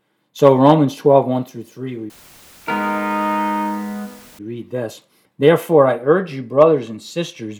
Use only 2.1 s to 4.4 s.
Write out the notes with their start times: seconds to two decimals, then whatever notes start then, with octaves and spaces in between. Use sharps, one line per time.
2.68 G#3 B3 D#4 A#4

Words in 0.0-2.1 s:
So, Romans 12 1 through 3, we